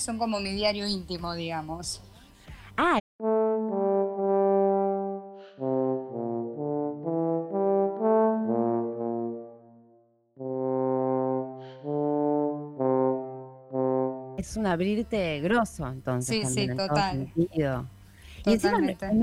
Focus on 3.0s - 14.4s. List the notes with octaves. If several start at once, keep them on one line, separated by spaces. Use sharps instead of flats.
A3
G3
G3
C3
A#2
D3
E3
G3
A3
A#2
A#2
C3
D3
C3
C3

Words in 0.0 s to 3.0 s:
son como mi diario íntimo, digamos. Ah,